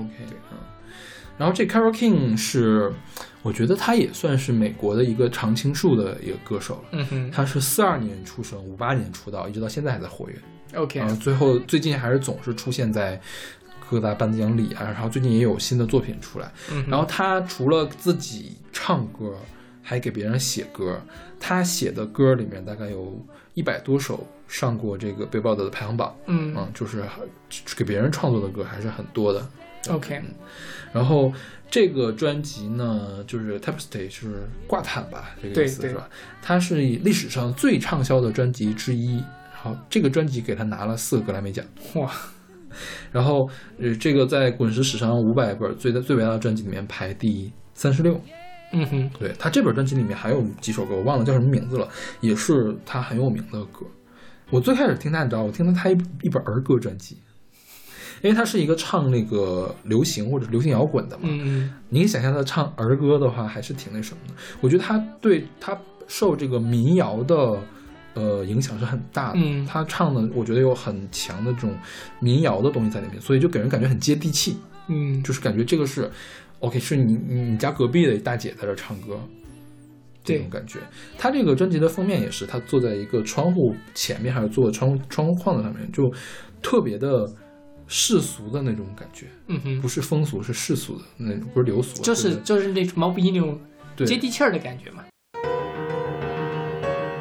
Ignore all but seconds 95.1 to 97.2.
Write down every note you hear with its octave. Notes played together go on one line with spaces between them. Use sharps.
A#4
D#2 B4
D#2
D#3
D#3 B4
D#2
D#2
D#3
D#3
D#2
D#2 C#5
D#3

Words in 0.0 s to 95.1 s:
OK，对嗯，然后这 Carol King 是，我觉得他也算是美国的一个常青树的一个歌手了。嗯哼他是四二年出生，五八年出道，一直到现在还在活跃。，OK，然后最后最近还是总是出现在 各大颁奖礼啊，然后最近也有新的作品出来。嗯然后他除了自己唱歌，还给别人写歌。他写的歌里面大概有 一百多首上过这个 Billboard 的排行榜。嗯嗯，就是给别人创作的歌还是很多的。OK，然后 这个专辑呢，就是 Tapestry 是挂毯吧，这个意思是吧？它是历史上最畅销的专辑之一。然后这个专辑给他拿了四个格莱美奖。哇，然后呃，这个在滚石史上五百本最最伟大的专辑里面排第三十六。嗯哼，对他这本专辑里面还有几首歌，我忘了叫什么名字了，也是他很有名的歌。我最开始听他，你知道，我听了他一一本儿歌专辑，因为他是一个唱那个流行或者流行摇滚的嘛。嗯嗯你可以想象他唱儿歌的话，还是挺那什么的。我觉得他对他受这个民谣的呃影响是很大的。嗯他唱的我觉得有很强的这种民谣的东西在里面，所以就给人感觉很接地气，嗯，就是感觉这个是 OK，是你你你家隔壁的大姐在这唱歌。这种感觉，他这个专辑的封面也是他坐在一个窗户前面，还是坐在窗窗户框子上面，就特别的世俗的那种感觉，嗯哼不，是风俗，是世俗的那种，不是流俗，就是就是那种毛不易那种对接地气儿的感觉嘛。